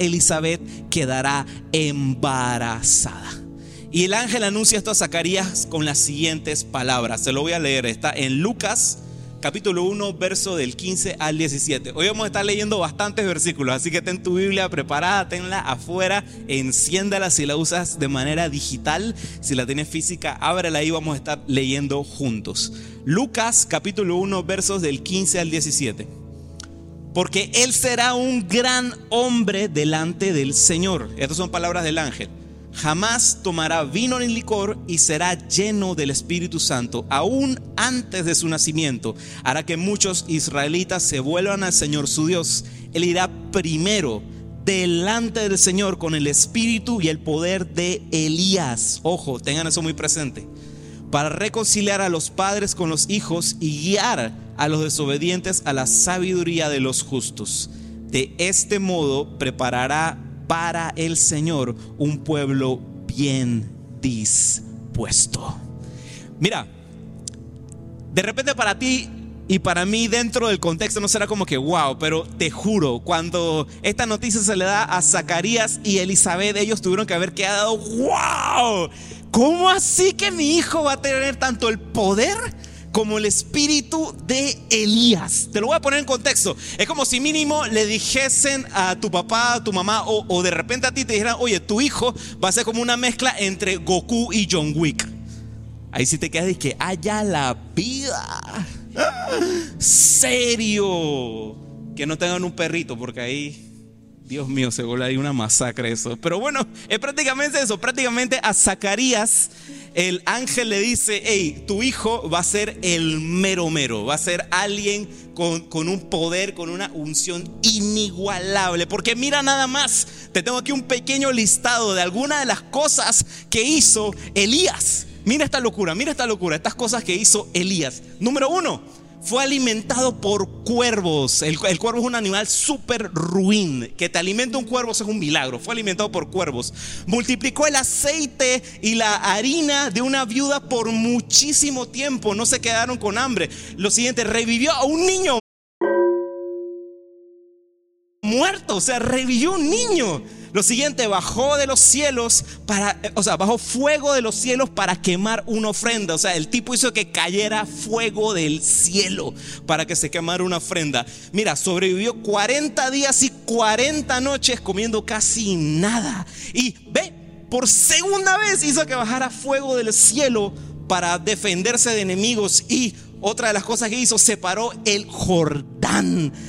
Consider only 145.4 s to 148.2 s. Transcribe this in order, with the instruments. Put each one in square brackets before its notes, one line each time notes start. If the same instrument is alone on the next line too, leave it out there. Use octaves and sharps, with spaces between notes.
[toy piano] F4 C#5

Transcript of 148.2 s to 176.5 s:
muerto. O sea, revivió un niño. Lo siguiente, bajó de los cielos para, o sea, bajó fuego de los cielos para quemar una ofrenda. O sea, el tipo hizo que cayera fuego del cielo para que se quemara una ofrenda. Mira, sobrevivió 40 días y 40 noches comiendo casi nada. Y ve, por segunda vez hizo que bajara fuego del cielo para defenderse de enemigos. Y otra de las cosas que hizo, separó el Jordán